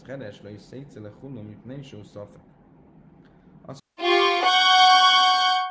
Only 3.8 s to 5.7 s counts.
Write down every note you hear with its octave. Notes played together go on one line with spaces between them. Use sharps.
F4 G4 C#6
F#5 C#6 G6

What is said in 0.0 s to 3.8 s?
heres, le is szétszele hunom, mit ne is szafek. Azt